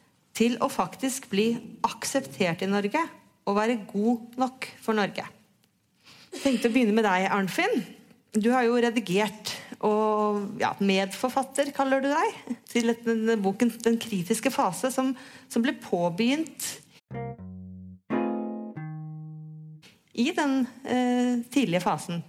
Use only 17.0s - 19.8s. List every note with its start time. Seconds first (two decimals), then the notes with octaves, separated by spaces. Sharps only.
17.11 C2 A#3
17.38 F#2
18.10 A3 C4 D#4 F4 G#4 B4
18.77 D#3